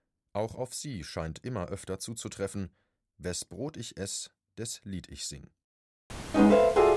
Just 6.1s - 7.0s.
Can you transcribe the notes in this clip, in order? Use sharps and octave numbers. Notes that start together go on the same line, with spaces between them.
G#3 B3 C#4 D#4
A4 B4 C5 E5 F5
F4 F#4 G#4 A4 D5 E5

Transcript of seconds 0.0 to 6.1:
Auch auf sie scheint immer öfter zuzutreffen: Wes Brot ich ess, des Lied ich sing.